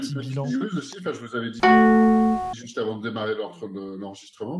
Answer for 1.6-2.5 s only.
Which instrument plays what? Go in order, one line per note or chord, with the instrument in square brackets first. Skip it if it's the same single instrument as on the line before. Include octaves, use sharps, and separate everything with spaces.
[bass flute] A3 [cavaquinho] F#4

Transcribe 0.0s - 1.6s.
petit petite bilan news aussi. Enfin, je vous avais dit